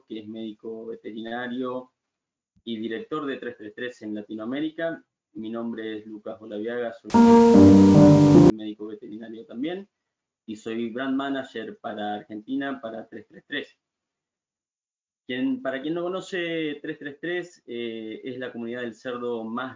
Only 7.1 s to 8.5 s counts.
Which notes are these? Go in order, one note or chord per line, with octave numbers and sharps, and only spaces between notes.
A#3
G2
D3
F3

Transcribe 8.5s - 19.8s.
médico veterinario también y soy brand manager para Argentina para 333 para quien no conoce 333, eh, es la comunidad del cerdo más